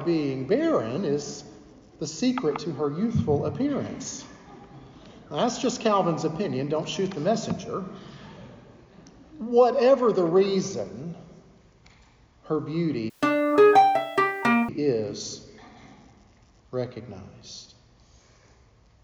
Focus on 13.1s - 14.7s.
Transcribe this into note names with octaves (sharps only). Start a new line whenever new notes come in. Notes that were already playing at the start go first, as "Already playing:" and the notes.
D4
G#4
G5
E5
G4
A#3